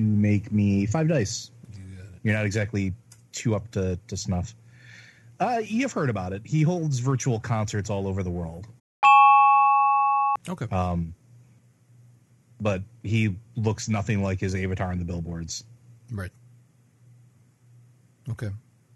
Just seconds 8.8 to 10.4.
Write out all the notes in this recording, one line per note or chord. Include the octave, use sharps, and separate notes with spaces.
G#5 C#6 E7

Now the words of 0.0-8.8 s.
make me five dice. You're not exactly too up to, to snuff. Uh, you've heard about it. He holds virtual concerts all over the world,